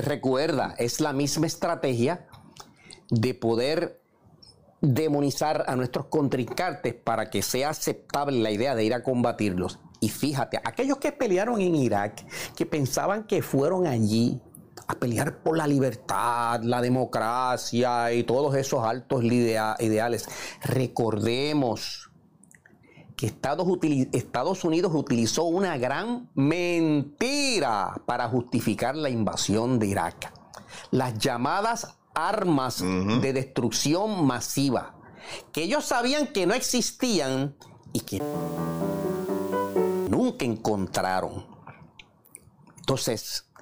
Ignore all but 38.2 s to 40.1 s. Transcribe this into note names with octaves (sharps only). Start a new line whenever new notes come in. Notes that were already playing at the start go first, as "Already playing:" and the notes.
Already playing: D3
E2
E2
G2
F#3
G2
G2 B4
F#3 A4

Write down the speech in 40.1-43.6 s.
nunca encontraron. Entonces,